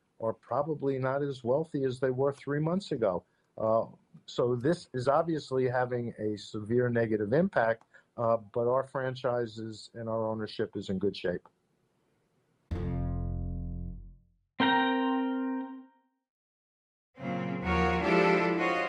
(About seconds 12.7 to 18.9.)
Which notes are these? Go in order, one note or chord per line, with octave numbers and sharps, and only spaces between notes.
F1 F2
C4 A#4 G5 A#5
A#2 C#3 F#3 C4
D#2 F3 F#4 A#4 C#5
F3 G#3 D4 E4 G4 A4
F4 F#4 C5 C#5 D#5